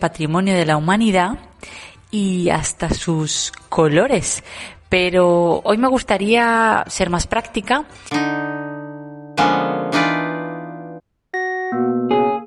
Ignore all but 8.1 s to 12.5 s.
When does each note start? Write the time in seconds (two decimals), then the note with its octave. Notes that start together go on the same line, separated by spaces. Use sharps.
8.11 D3 D#4
9.37 D3 F3 G#3 A#3 B3 C#4
9.92 E3 D4 D#4 F4 B4 D5
11.34 F#4 A#6
11.72 B2 A#3
12.11 C#3 G#4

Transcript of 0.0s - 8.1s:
patrimonio de la humanidad y hasta sus colores. Pero hoy me gustaría ser más práctica